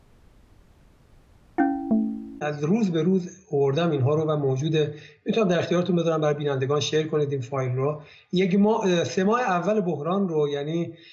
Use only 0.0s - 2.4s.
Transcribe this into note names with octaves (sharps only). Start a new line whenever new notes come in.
C#4 E4 F5
A3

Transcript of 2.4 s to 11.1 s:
از روز به روز آوردم اینها رو و موجوده. می‌تونم در اختیارتون بذارم برای بینندگان share کنید این فایل رو. یک ماه سه ماه اول بحران رو یعنی